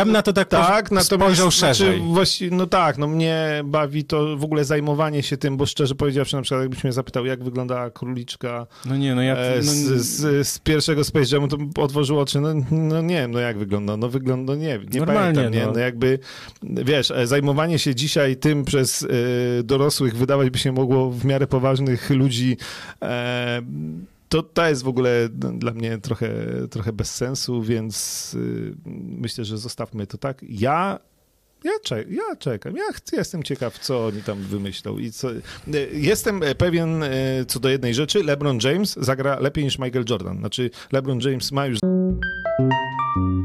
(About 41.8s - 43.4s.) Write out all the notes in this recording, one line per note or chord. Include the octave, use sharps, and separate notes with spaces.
F#3
A#1
G6
E5
C3
A#5
D6
F#2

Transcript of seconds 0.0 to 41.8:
na to tak tak, spojrzał szerzej. Znaczy, właści- no tak, no mnie bawi to w ogóle zajmowanie się tym, bo szczerze powiedziawszy, na przykład jakbyś mnie zapytał, jak wygląda króliczka No nie, no ja... e, No, z, z, z pierwszego Space Jamu, to otworzył oczy, no, no nie wiem, no jak wygląda, no wygląda, nie, nie Normalnie, pamiętam, nie, no. no jakby, wiesz, e, zajmowanie się dzisiaj tym przez e, dorosłych wydawać by się mogło w miarę poważnych ludzi, e, to, to jest w ogóle dla mnie trochę, trochę bez sensu, więc y, myślę, że zostawmy to tak. Ja, ja, czek, ja czekam, ja, jestem ciekaw, co oni tam wymyślą i co... y, Jestem pewien y, co do jednej rzeczy, LeBron James zagra lepiej niż Michael Jordan. Znaczy, LeBron James ma już